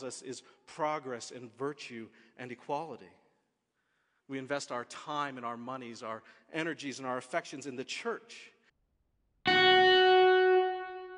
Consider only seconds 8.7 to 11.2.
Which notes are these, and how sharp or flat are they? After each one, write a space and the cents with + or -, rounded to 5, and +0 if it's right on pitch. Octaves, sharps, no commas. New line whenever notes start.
F#4 +5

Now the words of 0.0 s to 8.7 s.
us is progress and virtue and equality. We invest our time and our monies, our energies and our affections in the church.